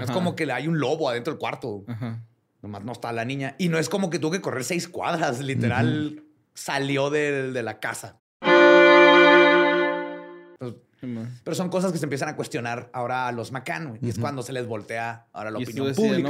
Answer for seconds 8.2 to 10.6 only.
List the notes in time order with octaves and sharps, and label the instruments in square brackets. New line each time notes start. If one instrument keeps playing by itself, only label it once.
[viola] F3 D4